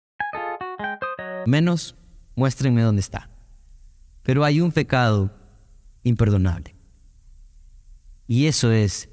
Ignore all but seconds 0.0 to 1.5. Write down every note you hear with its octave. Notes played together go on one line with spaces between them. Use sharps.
G#5
F4 G#4 A4 D#5
F#4
G#3 G5
C5 D#6
F#3 C#5 D#5